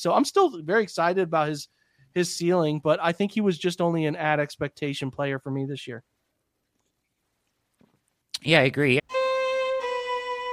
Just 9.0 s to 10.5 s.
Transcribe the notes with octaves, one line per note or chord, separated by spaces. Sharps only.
C5
B4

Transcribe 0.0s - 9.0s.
So I'm still very excited about his his ceiling, but I think he was just only an ad expectation player for me this year. Yeah, I agree.